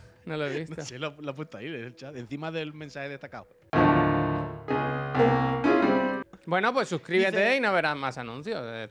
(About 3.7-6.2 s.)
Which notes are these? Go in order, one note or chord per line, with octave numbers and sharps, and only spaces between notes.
D#2 A2 D3 F3 F#3 A5
C#2 G#4
C2 A#3
C#4 E4 F4 G#4
G3 C4